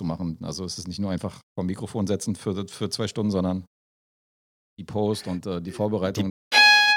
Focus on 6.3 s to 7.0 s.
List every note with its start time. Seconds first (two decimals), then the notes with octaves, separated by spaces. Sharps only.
6.52 G#5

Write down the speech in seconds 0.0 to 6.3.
machen. Also es ist nicht nur einfach vom Mikrofon setzen für, für zwei Stunden, sondern die Post und äh, die Vorbereitung.